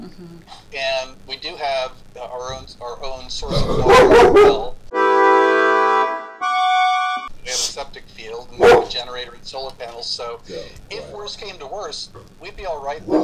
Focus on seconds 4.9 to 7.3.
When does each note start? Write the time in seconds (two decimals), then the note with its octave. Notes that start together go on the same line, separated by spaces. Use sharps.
4.93 A3 E4 G4 B4
6.42 F#5 C#6 D6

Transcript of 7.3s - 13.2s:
We have a septic field and we have a generator and solar panels. So if worse came to worse, we'd be all right